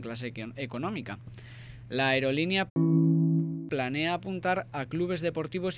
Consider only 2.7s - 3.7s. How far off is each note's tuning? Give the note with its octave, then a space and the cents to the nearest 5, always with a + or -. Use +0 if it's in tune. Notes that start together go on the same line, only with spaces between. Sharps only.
E3 -30 C#4 -25 E4 +0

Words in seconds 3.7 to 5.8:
planea apuntar a clubes deportivos